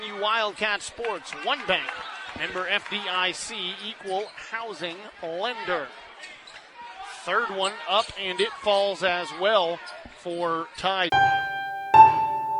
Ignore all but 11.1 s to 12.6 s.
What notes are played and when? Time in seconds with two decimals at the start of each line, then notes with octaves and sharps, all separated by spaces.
11.12 G5
11.94 A5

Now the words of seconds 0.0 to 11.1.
you Wildcat sports. One Bank, member FDIC, equal housing lender. Third one up, and it falls as well for Ty